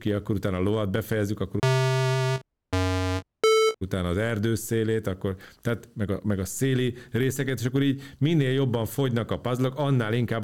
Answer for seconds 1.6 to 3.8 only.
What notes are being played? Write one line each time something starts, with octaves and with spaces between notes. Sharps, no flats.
C3
F#2
A4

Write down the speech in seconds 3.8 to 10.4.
utána az erdő szélét, akkor, tehát meg a, meg a széli részeket, és akkor így minél jobban fogynak a puzzle annál inkább